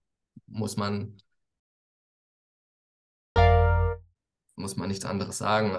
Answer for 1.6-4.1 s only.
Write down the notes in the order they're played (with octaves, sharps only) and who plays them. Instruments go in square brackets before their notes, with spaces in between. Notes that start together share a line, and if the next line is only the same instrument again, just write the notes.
[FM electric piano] G1 F2 [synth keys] A#4 D5 F5